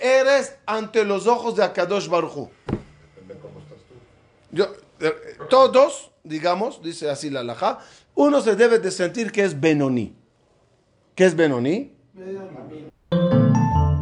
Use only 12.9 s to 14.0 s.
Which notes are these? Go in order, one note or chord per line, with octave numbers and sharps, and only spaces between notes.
E3 F3 C5
A#2 D3 D#3 F3 A3 B3
A5
E2 D3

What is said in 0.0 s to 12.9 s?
eres ante los ojos de Akadosh Baruchu? Yo, eh, todos, digamos, dice así la uno se debe de sentir que es Benoni. ¿Qué es Benoni?